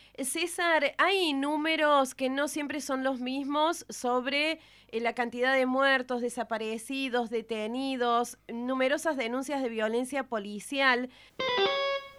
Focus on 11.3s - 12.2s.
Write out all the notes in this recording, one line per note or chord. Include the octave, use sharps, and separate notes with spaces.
C5
B4
G4
C#5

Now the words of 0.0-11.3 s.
César, hay números que no siempre son los mismos sobre eh, la cantidad de muertos, desaparecidos, detenidos, numerosas denuncias de violencia policial.